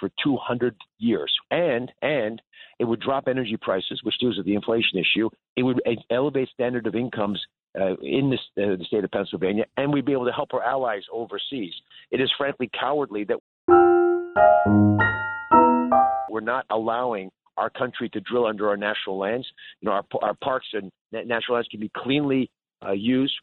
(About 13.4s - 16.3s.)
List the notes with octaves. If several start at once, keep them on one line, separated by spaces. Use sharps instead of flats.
F4 G5 E6 F6
D#5 F5 G#5 F6
G#2
A5 F6 A#6
B3 E4 A#5 E6
E5 G5 D6